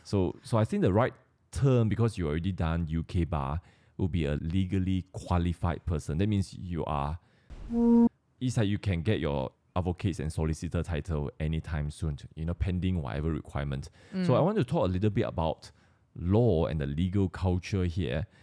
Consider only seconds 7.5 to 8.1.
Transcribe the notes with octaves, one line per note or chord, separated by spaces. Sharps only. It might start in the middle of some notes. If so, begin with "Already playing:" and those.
A#3